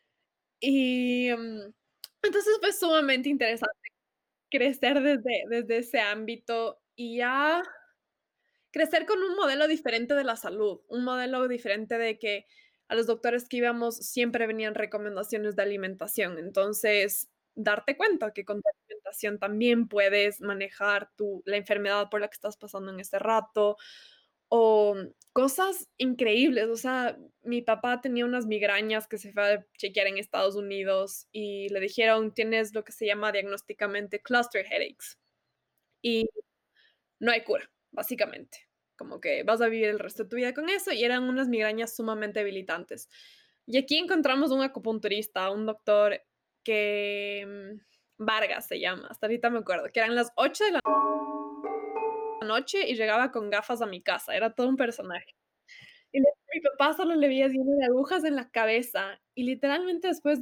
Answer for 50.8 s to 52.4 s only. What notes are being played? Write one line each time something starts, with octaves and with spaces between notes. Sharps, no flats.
C#4 D4 G#4 D#5 A5 C#6
G#4 A4 F#5 G5
A4 A5